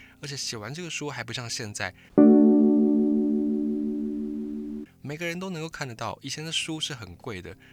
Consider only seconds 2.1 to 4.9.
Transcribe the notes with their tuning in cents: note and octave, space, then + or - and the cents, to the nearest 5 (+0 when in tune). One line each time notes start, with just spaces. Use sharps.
A3 +15 D4 +5 F#4 +5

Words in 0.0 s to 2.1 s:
而且写完这个书还不像现在，